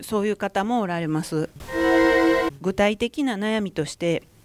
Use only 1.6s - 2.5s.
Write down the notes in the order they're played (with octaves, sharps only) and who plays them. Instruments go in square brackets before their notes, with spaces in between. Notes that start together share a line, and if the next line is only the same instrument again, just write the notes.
[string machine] E4 F#5 [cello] A#4 C5